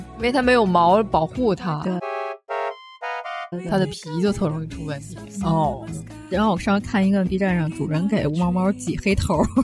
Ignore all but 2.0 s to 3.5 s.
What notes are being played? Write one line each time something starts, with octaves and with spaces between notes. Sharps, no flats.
G4 G#4 C#5 E5 G#5
G#4 A#4 C#5 E5 F5 G5
C6
B4 D#5 F5 F#5 G#5 A#5
D#5 F5 F#5 C6 D6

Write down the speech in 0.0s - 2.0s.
因为它没有毛保护它，